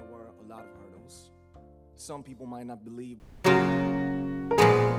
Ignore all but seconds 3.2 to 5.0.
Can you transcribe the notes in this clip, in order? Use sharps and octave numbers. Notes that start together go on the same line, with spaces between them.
C#3 F#3 A#3 F4 F#4
A#4
A#2 F3 G#3 B3 F#4 G#4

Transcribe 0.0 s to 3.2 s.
were a lot of hurdles. Some people might not believe,